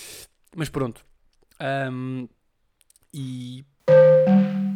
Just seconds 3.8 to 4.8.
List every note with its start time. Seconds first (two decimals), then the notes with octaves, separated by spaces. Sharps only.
3.88 D#3 C5
4.27 G3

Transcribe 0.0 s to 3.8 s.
Mas pronto. Ahm, e